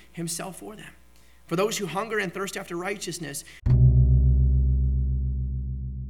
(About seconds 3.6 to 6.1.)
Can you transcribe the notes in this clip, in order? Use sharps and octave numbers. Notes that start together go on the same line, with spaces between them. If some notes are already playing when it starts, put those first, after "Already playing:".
C2 B2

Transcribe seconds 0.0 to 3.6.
himself for them. For those who hunger and thirst after righteousness,